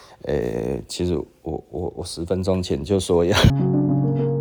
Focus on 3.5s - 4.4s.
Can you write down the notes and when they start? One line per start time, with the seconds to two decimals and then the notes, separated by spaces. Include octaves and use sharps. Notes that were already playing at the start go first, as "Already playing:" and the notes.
Already playing: C#3
3.59 F#3
3.73 D4
3.89 C#3
4.03 A#3
4.19 A#3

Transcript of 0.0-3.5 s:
呃、其实我我我十分钟前就说要